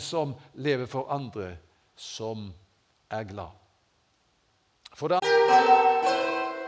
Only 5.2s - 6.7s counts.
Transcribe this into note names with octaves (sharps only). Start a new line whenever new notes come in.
G4 A#4
B3 A4
E4 B4 C5